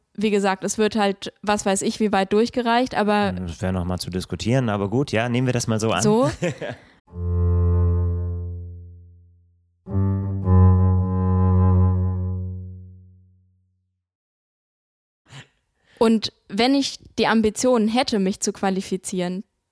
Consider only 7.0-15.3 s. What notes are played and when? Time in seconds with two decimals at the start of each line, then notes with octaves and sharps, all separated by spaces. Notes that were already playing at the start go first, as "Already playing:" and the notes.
7.11 F2
9.88 G2
10.44 F#2
10.99 F#2